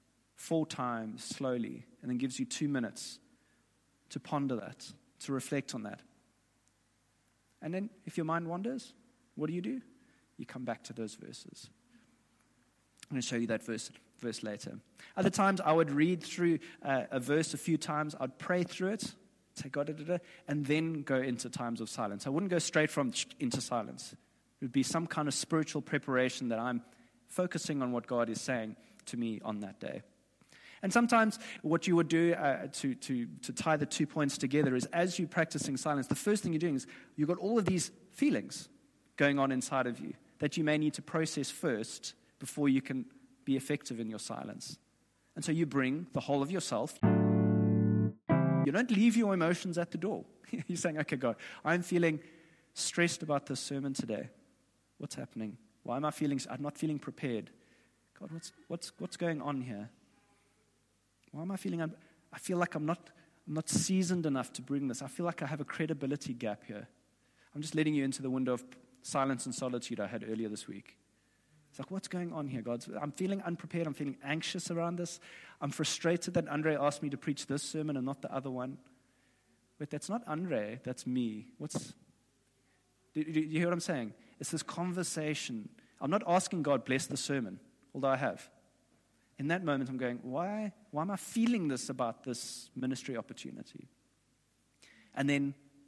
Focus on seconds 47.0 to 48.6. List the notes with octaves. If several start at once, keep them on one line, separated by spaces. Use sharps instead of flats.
A2 F#3 A3 D4 F4
C#3 E3 G3 C4 E4